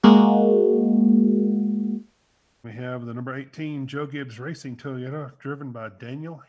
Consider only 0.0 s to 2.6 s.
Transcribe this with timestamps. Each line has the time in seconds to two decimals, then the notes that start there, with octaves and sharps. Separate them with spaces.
0.03 G#3 A#3 F#4